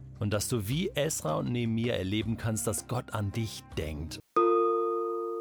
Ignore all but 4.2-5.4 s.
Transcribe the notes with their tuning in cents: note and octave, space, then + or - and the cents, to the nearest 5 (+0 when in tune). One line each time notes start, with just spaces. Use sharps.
F4 +0 A#4 -40 D#6 -15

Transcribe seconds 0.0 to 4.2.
und dass du wie Esra und Nehemiah erleben kannst, dass Gott an dich denkt.